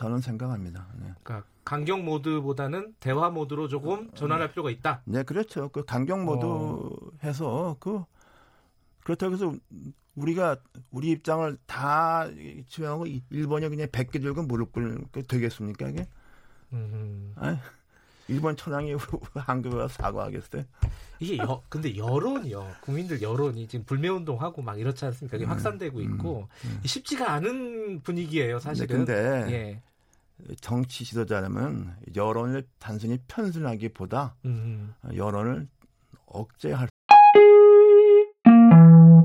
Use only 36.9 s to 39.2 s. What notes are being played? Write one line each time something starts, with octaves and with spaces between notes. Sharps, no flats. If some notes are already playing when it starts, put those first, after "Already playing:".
G#5
G#4
A#3
E3